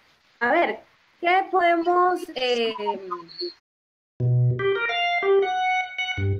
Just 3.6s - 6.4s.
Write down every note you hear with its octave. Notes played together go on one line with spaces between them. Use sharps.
B2
G4
A#4
F5
G4
F#5
F#5
G2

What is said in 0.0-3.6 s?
a ver, ¿qué podemos... Eh,